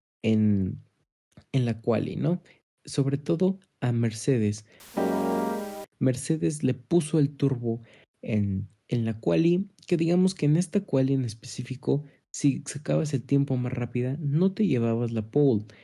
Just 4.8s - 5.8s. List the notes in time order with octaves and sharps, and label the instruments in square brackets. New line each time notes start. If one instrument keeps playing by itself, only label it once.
[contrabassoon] F#2 [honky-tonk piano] G3 D#4 G4 [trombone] G#3 [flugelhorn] A#3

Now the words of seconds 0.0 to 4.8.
en, en la quali, ¿no? Sobre todo a Mercedes.